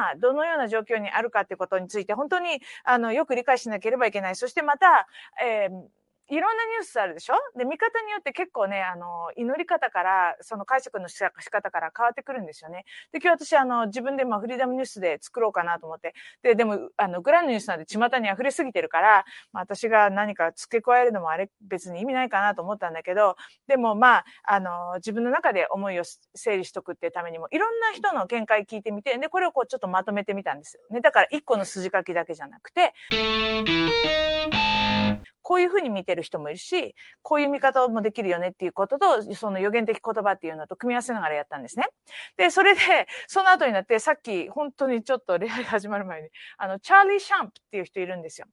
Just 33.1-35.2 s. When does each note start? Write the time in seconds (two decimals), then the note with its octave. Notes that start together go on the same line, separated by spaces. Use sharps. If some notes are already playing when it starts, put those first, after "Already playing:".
33.12 A3
33.68 E3
33.88 A#4
34.04 D#4
34.53 G#2 A5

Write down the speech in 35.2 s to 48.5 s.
こういうふうに見てる人もいるし、こういう見方もできるよねっていうことと、その予言的言葉っていうのと組み合わせながらやったんですね。で、それで、その後になって、さっき本当にちょっと礼拝始まる前に、あの、チャーリー・シャンプっていう人いるんですよ。